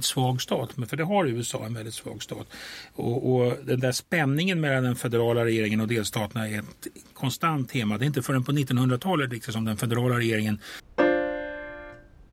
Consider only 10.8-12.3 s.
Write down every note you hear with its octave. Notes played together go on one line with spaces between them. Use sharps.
D4 F4 C5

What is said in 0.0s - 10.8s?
svag stat. Men för det har USA en väldigt svag stat. Och, och den där spänningen mellan den federala regeringen och delstaterna är ett konstant tema. Det är inte förrän på 1900-talet liksom, som den federala regeringen